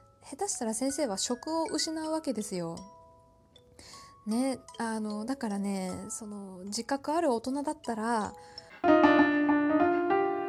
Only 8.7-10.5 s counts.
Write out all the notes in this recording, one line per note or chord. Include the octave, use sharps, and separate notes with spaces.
F4
D#4
D4
D4
D4
D#4
F4
G4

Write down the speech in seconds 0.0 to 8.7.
下手したら先生は職を失うわけですよ。ね、あの、だからね、その、自覚ある大人だったら、